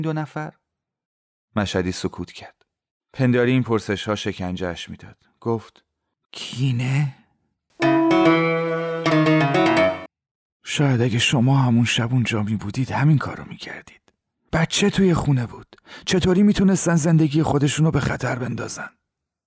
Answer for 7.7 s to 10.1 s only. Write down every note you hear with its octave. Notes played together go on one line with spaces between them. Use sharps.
C#3 E4
F#3
E3
E3
D#3
D#3
C#3
F#3 E4
A#2
F#2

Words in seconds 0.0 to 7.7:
دو نفر؟ مشهدی سکوت کرد پنداری این پرسش ها شکنجهش می‌داد گفت کینه؟